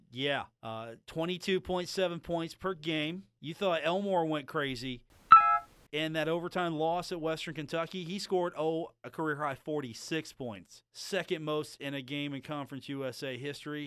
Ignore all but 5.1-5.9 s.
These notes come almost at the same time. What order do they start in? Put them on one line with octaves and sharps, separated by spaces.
E6 G#5 F5